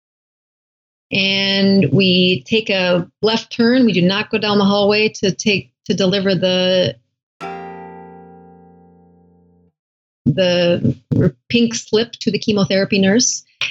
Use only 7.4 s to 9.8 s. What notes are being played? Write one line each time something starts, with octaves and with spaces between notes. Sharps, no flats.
F2 A#3 G4